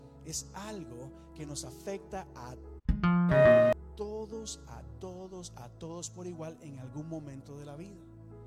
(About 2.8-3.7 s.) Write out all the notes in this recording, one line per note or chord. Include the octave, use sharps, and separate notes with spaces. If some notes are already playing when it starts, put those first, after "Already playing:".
G#3
F3
C#3 D#5
A#2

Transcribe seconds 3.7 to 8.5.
todos, a todos, a todos por igual en algún momento de la vida.